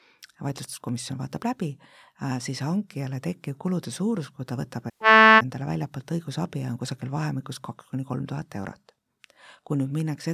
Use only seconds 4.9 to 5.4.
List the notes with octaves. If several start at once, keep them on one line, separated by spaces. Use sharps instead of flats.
A3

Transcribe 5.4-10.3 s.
endale väljapoolt õigusabi, on kusagil vahemikus kaks kuni kolm tuhat eurot kui nüüd minnakse